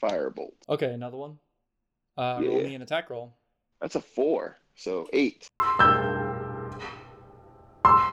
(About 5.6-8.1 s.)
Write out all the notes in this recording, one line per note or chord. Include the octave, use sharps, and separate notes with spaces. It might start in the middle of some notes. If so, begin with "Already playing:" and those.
Already playing: C6 E6
E6 G6
C6 E6